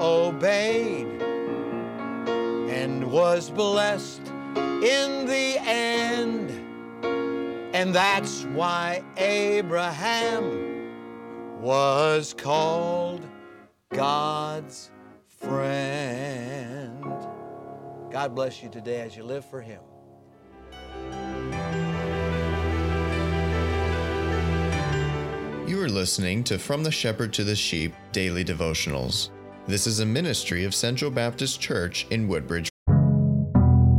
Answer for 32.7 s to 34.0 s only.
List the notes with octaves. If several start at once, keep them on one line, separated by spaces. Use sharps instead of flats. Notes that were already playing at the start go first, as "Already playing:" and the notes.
F#2 C#3 E3 G#3
E2 B2 G3 B3